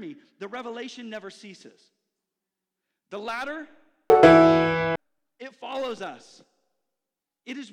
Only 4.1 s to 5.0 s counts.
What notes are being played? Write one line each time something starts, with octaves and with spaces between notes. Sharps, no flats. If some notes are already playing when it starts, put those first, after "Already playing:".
Already playing: F#4 A4 D5 F#5
E3 E4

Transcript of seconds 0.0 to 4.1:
me, the revelation never ceases. The ladder,